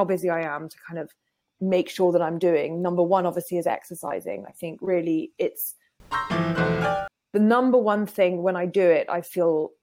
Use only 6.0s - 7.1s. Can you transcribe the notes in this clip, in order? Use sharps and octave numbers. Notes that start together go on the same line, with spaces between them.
A#5 C6 C#6 E6 G6 A#6
G1 E3 F3 D6
B1 E2 F3 A3 C5 F#6
D5 G5 G#5 F6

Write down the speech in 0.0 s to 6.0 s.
busy I am to kind of make sure that I'm doing. Number one, obviously, is exercising. I think really it's